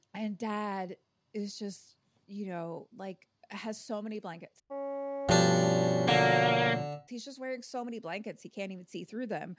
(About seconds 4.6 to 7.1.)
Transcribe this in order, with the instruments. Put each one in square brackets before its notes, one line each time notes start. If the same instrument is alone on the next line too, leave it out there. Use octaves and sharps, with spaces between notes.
[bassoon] C#4
[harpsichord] G2 D4 [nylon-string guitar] B2 F3 A3
[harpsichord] D3 [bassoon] F#3 [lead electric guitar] A#3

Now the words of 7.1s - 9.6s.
He's just wearing so many blankets he can't even see through them.